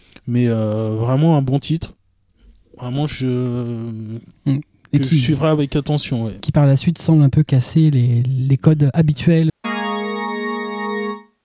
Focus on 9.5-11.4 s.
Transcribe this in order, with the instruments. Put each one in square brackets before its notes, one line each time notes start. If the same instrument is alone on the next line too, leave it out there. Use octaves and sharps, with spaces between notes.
[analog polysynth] G#3 A#3 G#4 A#5 C#6 A#6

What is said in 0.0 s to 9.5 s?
mais euh, vraiment un bon titre. Vraiment je Et que je qui, suivrai avec attention. ouais. qui par la suite semble un peu casser les, les codes habituels.